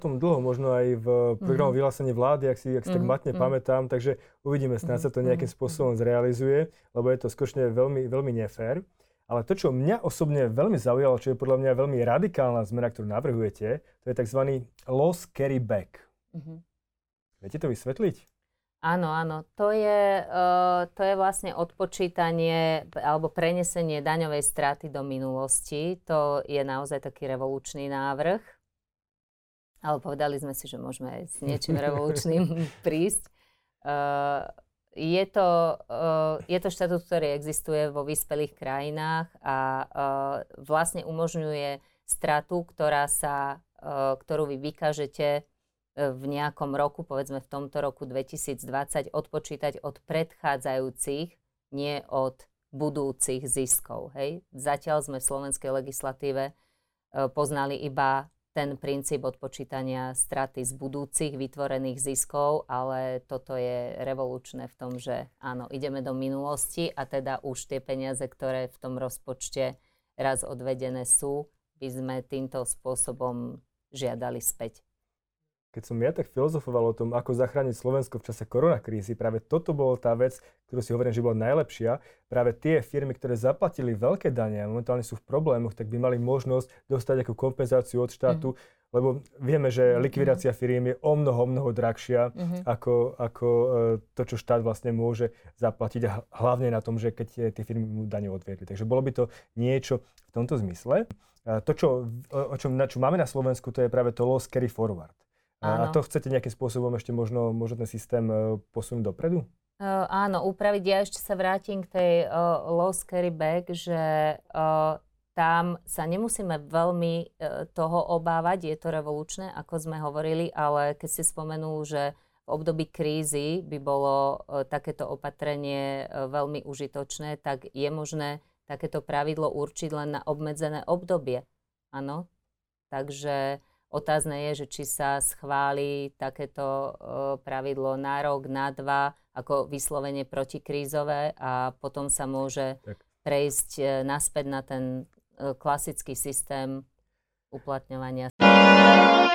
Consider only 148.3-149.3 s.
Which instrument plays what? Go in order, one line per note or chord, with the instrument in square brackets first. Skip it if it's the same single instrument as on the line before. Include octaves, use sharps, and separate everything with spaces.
[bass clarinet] G3 [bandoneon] G#3 A#3 C#4 [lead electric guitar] F4 [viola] B4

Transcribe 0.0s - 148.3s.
tom dlho, možno aj v programu mm-hmm. vyhlásenie vlády, ak si, ak si mm-hmm. tak mhm, matne mm-hmm. pamätám, takže uvidíme, snáď sa to mhm, nejakým mhm, spôsobom zrealizuje, lebo je to skutočne veľmi, veľmi nefér. Ale to, čo mňa osobne veľmi zaujalo, čo je podľa mňa veľmi radikálna zmena, ktorú navrhujete, to je tzv. loss carry back. Mm-hmm. Viete to vysvetliť? Áno, áno. To je, uh, to je vlastne odpočítanie alebo prenesenie daňovej straty do minulosti. To je naozaj taký revolučný návrh ale povedali sme si, že môžeme aj s niečím revolučným prísť. Uh, je to, uh, je to štatút, ktorý existuje vo vyspelých krajinách a uh, vlastne umožňuje stratu, ktorá sa, uh, ktorú vy vykážete v nejakom roku, povedzme v tomto roku 2020, odpočítať od predchádzajúcich, nie od budúcich ziskov. Hej? Zatiaľ sme v slovenskej legislatíve poznali iba ten princíp odpočítania straty z budúcich vytvorených ziskov, ale toto je revolučné v tom, že áno, ideme do minulosti a teda už tie peniaze, ktoré v tom rozpočte raz odvedené sú, by sme týmto spôsobom žiadali späť keď som ja tak filozofoval o tom, ako zachrániť Slovensko v čase koronakrízy, práve toto bola tá vec, ktorú si hovorím, že bola najlepšia. Práve tie firmy, ktoré zaplatili veľké dane a momentálne sú v problémoch, tak by mali možnosť dostať ako kompenzáciu od štátu, mm. lebo vieme, že mhm. likvidácia firiem je o mnoho, mnoho drahšia mm-hmm. ako, ako e, to, čo štát vlastne môže zaplatiť a hlavne na tom, že keď tie firmy mu dane odviedli. Takže bolo by to niečo v tomto zmysle. To, čo, o čom, na čo máme na Slovensku, to je práve to loss carry forward. Áno. A to chcete nejakým spôsobom ešte možno, možno ten systém e, posunúť dopredu? Uh, áno, upraviť. Ja ešte sa vrátim k tej uh, loss carry back, že uh, tam sa nemusíme veľmi uh, toho obávať, je to revolučné, ako sme hovorili, ale keď ste spomenul, že v období krízy by bolo uh, takéto opatrenie uh, veľmi užitočné, tak je možné takéto pravidlo určiť len na obmedzené obdobie. Áno, takže Otázne je, že či sa schváli takéto pravidlo na rok, na dva, ako vyslovene protikrízové a potom sa môže tak. prejsť e, naspäť na ten e, klasický systém uplatňovania